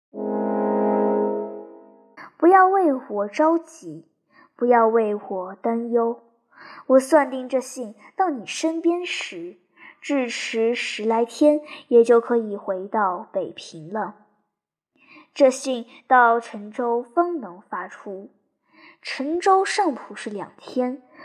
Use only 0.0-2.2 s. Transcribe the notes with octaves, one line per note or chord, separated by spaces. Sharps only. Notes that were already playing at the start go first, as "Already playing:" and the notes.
G#3 C4 C#4 E4 A#4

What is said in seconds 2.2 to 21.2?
不要为我着急，不要为我担忧。我算定这信到你身边时。至迟十来天，也就可以回到北平了。这信到陈州方能发出。陈州上浦是两天，